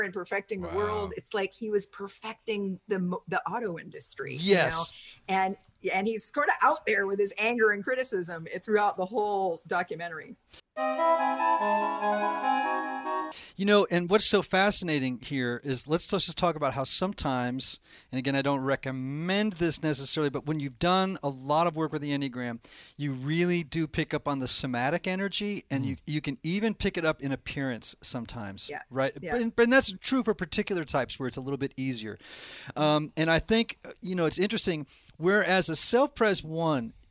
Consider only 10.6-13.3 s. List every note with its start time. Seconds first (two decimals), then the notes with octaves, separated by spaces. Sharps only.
10.77 C4 D#5
10.98 E4 E5
11.19 C4 G#5
11.39 E4 A5
11.60 G#3 A5
11.80 C#4 E4
12.01 G#3 G#5
12.11 F#5
12.21 C#4 E4 G#5
12.42 C4 G#5
12.63 D#4 F#4
12.83 C4
13.04 D#4 F#4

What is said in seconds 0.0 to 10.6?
and perfecting the wow. world it's like he was perfecting the the auto industry yes you know? and and he's sort of out there with his anger and criticism throughout the whole documentary.